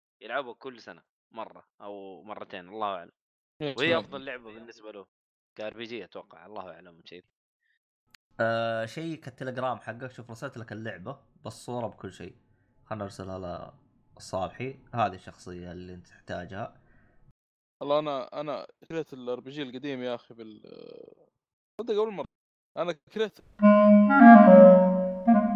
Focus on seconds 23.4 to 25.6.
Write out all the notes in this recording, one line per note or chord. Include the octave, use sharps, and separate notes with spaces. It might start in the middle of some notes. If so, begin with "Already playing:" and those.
G#3
C#4
A#3
G#3
F#3
A#3
G#3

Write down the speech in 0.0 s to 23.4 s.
يلعبها كل سنه مره أو مرتين الله اعلم وهي افضل لعبه بالنسبة له ك RPG أتوقع الله اعلم شيء آه شيك التليجرام حقك شوف رسلت لك اللعبه بالصورة بكل شيء خلنا نرسلها للصالحي هذه الشخصيه اللي انت تحتاجها والله أنا أنا كرهت ال RPG القديم يا أخي بال صدق اول مره أنا كرهت